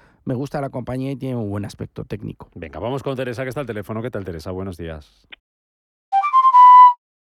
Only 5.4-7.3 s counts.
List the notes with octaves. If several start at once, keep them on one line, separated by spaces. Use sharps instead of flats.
G5
D6
C6
C6
B5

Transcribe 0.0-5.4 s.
me gusta la compañía y tiene un buen aspecto técnico. Venga, vamos con Teresa, que está al teléfono. ¿Qué tal, Teresa? Buenos días.